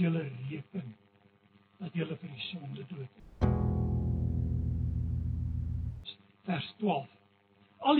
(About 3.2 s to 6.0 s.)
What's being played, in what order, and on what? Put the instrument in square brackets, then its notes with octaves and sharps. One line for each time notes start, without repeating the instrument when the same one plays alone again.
[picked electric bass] A#1 E2 B2 G#3